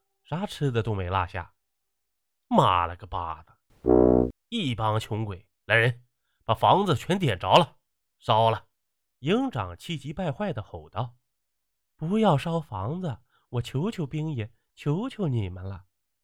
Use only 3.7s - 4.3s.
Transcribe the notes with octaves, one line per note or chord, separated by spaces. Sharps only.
B1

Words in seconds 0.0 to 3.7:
啥吃的都没落下。妈了个巴子，